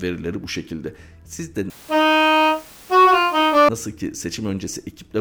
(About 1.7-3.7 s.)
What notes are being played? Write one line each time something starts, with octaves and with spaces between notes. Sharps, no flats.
D#4
F#4
F#4
F4
D#4
D4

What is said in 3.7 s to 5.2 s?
nasıl ki seçim öncesi ekipler